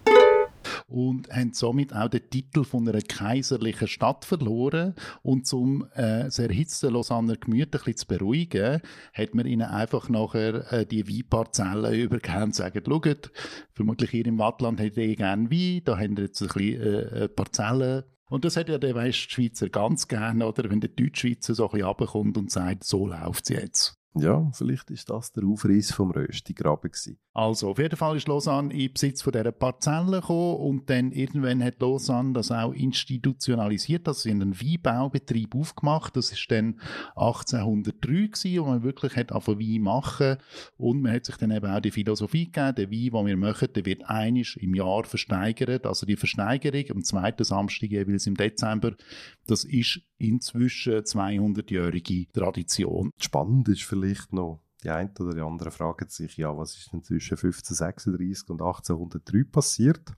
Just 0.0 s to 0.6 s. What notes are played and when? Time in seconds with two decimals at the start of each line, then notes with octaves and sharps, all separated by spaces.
0.07 A4
0.11 G#4
0.15 B4
0.20 D5